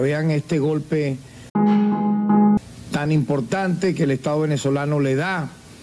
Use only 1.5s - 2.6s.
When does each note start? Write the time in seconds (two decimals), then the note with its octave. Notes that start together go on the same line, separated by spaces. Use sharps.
1.55 G#3
1.92 G#3
2.29 G#3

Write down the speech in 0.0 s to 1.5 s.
Vean este golpe